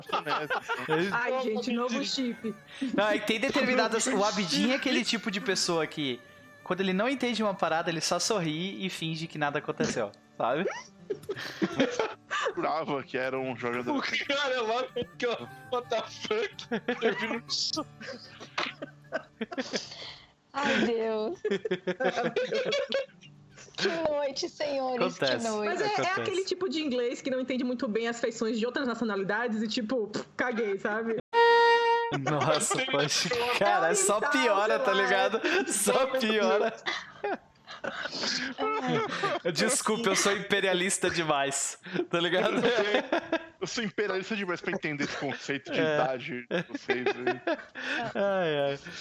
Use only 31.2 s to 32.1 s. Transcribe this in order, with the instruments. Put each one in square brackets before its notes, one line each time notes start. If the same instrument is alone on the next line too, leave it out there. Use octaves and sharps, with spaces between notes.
[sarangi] A#4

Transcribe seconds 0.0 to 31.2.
Ai, gente, novo chip. Não, e tem determinadas. O Abidin é aquele tipo de pessoa que, quando ele não entende uma parada, ele só sorri e finge que nada aconteceu, sabe? jurava que era um jovem O cara lá aqui, ó. What the fuck? Eu vi no chão. Ai, Deus. que noite, senhores, Acontece. que noite. Mas é, é aquele tipo de inglês que não entende muito bem as feições de outras nacionalidades e, tipo, pff, caguei, sabe?